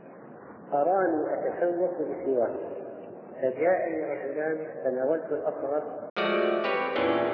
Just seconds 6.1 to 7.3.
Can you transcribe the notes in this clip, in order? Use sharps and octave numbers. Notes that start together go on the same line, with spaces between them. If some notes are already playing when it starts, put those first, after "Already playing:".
F3 G#3 A3 F#4 D5
C4 G4 B4 C#5
E2 A#2 E3 C#4 D4